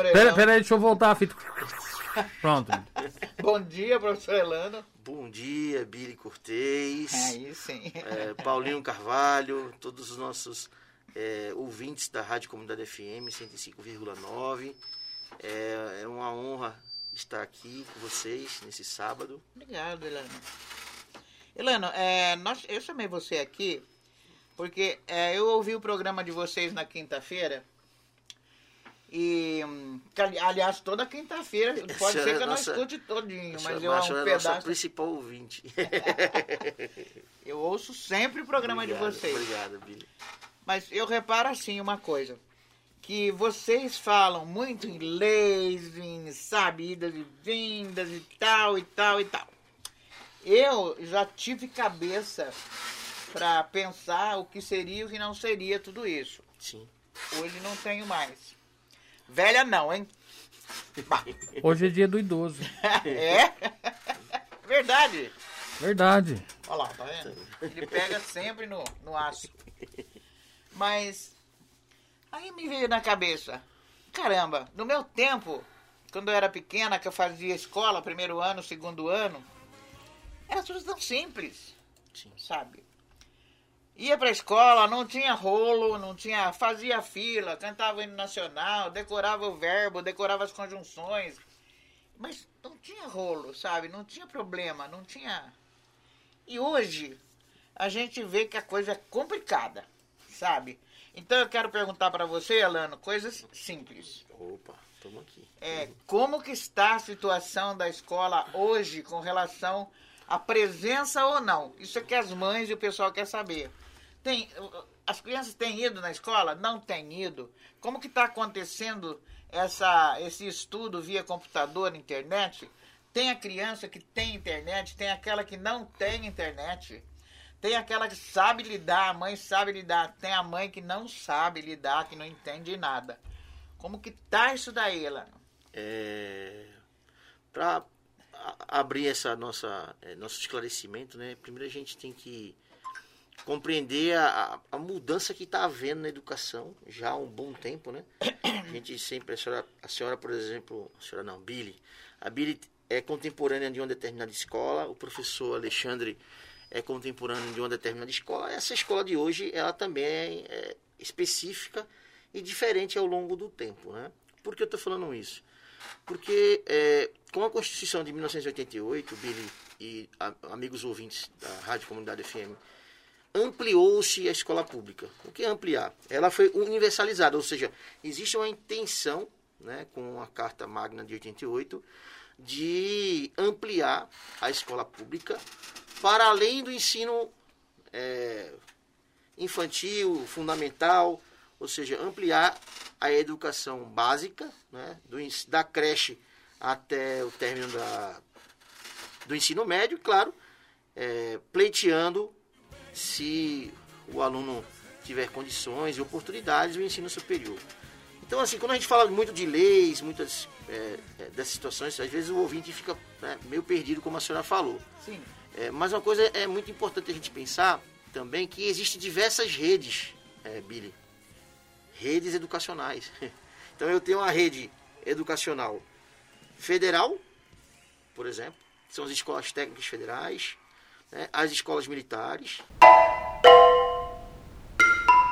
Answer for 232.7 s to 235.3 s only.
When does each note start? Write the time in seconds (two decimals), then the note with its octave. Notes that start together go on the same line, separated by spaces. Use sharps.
232.82 D#5 E5 F#5 A5 B5
233.44 B4 E5 F5 G5 C6
234.80 F6 C7
235.08 B5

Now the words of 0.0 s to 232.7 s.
pera aí, deixa eu voltar a fita. Pronto. Bom dia, professor Elano. Bom dia, Billy Cortez, Aí sim. é, Paulinho Carvalho, todos os nossos é, ouvintes da Rádio Comunidade FM 105,9. É, é uma honra estar aqui com vocês nesse sábado. Obrigado, Elano. Elano, é, nós, eu chamei você aqui porque é, eu ouvi o programa de vocês na quinta-feira. E, hum, aliás, toda quinta-feira, pode ser é que eu não nossa- escute todinho, mas senhora eu um senhora é nossa principal ouvinte. Eu ouço sempre o programa Obrigado, de vocês. Obrigado, Billy. Mas eu reparo assim uma coisa, que vocês falam muito inglês, em saídas e vindas e tal e tal e tal. Eu já tive cabeça para pensar o que seria e o que não seria tudo isso. Sim. Hoje não tenho mais. Velha não, hein? Bah. Hoje é dia do idoso. é? Verdade. Verdade. Olha lá, tá vendo? Ele pega sempre no, no aço. Mas aí me veio na cabeça, caramba, no meu tempo, quando eu era pequena, que eu fazia escola, primeiro ano, segundo ano, era tudo tão simples, Sim. sabe? Ia pra escola, não tinha rolo, não tinha. fazia fila, cantava o hino nacional, decorava o verbo, decorava as conjunções. Mas não tinha rolo, sabe? Não tinha problema, não tinha. E hoje a gente vê que a coisa é complicada, sabe? Então eu quero perguntar pra você, Alano, coisas simples. Opa, estamos aqui. É, como que está a situação da escola hoje com relação à presença ou não? Isso é que as mães e o pessoal quer saber. Tem, as crianças têm ido na escola? Não têm ido. Como que está acontecendo essa, esse estudo via computador, internet? Tem a criança que tem internet, tem aquela que não tem internet. Tem aquela que sabe lidar, a mãe sabe lidar. Tem a mãe que não sabe lidar, que não entende nada. Como que tá isso daí, Elano? É, Para abrir essa nossa é, nosso esclarecimento, né? Primeiro a gente tem que compreender a, a- mudança que está havendo na educação já há um bom tempo, né? A gente sempre, a senhora, a senhora, por exemplo, a senhora não, Billy, a Billy é contemporânea de uma determinada escola, o professor Alexandre é contemporâneo de uma determinada escola. Essa escola de hoje, ela também é específica e diferente ao longo do tempo, né? Por que eu estou falando isso? Porque é, com a Constituição de 1988, Billy e a- amigos ouvintes da Rádio Comunidade FM, ampliou-se a escola pública. O que é ampliar? Ela foi universalizada, ou seja, existe uma intenção, né, com a Carta Magna de 88, de ampliar a escola pública para além do ensino é, infantil, fundamental, ou seja, ampliar a educação básica, né, do, da creche até o término da, do ensino médio, claro, é, pleiteando se o aluno tiver condições e oportunidades do ensino superior. Então, assim, quando a gente fala muito de leis, muitas é, é, dessas situações, às vezes o ouvinte fica né, meio perdido, como a senhora falou. Sim. É, mas uma coisa é muito importante a gente pensar também que existem diversas redes, é, Billy. Redes educacionais. Então eu tenho uma rede educacional federal, por exemplo, são as escolas técnicas federais, né, as escolas militares.